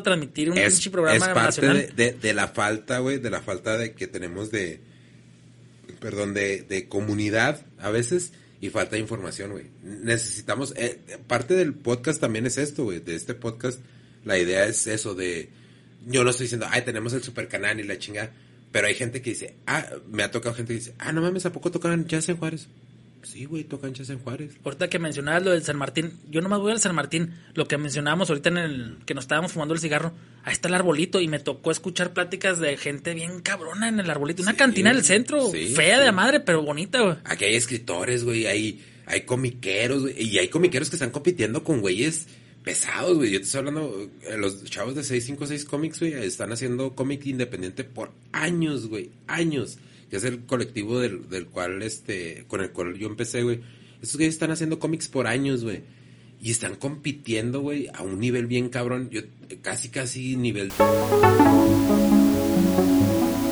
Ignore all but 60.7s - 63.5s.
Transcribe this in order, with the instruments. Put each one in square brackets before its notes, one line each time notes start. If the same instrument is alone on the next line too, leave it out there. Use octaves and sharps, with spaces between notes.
[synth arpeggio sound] G#2 A4 C#5
B3
G#4
G#2 F#4 A4
D4
G#2 C#4 E4
G#1
G#3
G#3
F#2
F#3
F#3
G#2
B3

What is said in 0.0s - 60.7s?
a transmitir un es, programa es parte nacional? de, de- de la falta, güey, de la falta de que tenemos de, perdón, de, de comunidad a veces y falta de información, güey. Necesitamos, eh, parte del podcast también es esto, güey, de este podcast, la idea es eso de, yo no estoy diciendo, ay, tenemos el super canal y la chingada, pero hay gente que dice, ah, me ha tocado gente que dice, ah, no mames, ¿a poco tocan jazz en Juárez? Sí, güey, tocan jazz en Juárez. Ahorita que mencionabas lo del San Martín, yo nomás voy al San Martín, lo que mencionábamos ahorita en el que nos estábamos fumando el cigarro, ahí está el arbolito y me tocó escuchar pláticas de gente bien cabrona en el arbolito, una Sí, cantina del centro, sí, fea sí. de la madre, pero bonita, güey. Aquí hay escritores, güey, hay, hay comiqueros, güey, y hay comiqueros que están compitiendo con güeyes pesados, güey. Yo te estoy hablando, eh, los chavos de 656 Comics, güey, están haciendo cómic independiente por años, güey, años. Que es el colectivo del, del cual, este, con el cual yo empecé, güey. Estos güeyes están haciendo cómics por años, güey. Y están compitiendo, güey, a un nivel bien cabrón. Yo, casi, casi nivel